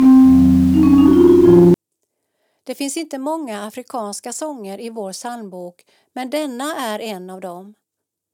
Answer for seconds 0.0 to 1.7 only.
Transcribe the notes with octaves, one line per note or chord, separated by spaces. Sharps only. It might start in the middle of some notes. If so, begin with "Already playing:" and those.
Already playing: C4
F2 D#3 F#3
D#4
C#4
D#4
F#4
F4
F#4
A2 F3 F4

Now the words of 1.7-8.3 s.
Det finns inte många afrikanska sånger i vår psalmbok, men denna är en av dem.